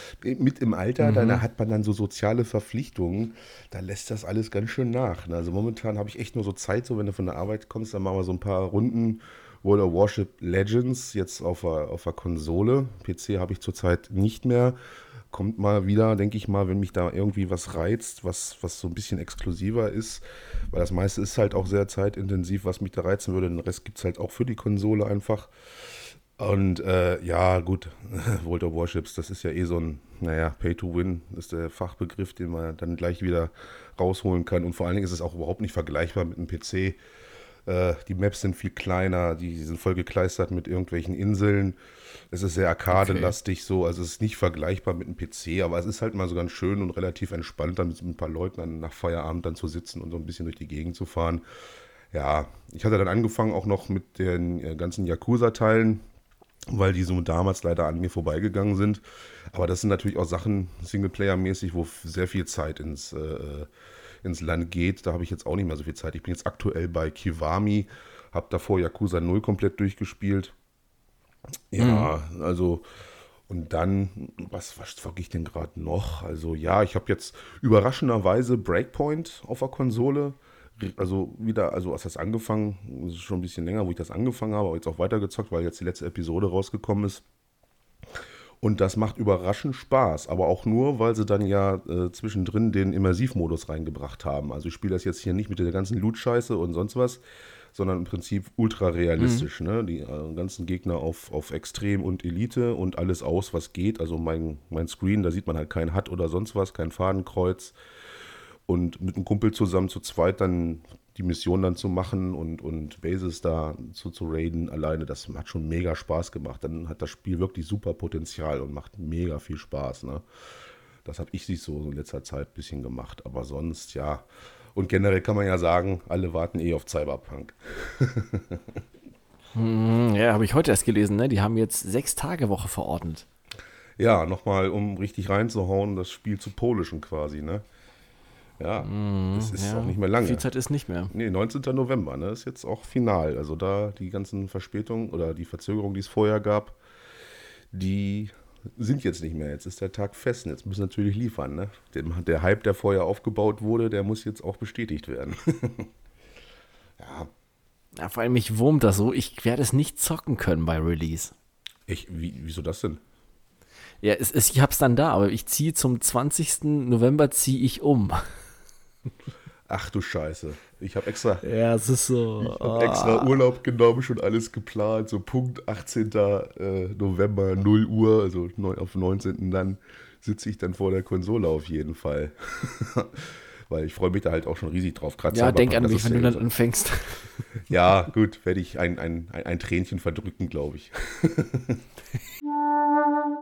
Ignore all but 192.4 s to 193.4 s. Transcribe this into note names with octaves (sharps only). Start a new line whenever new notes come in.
D4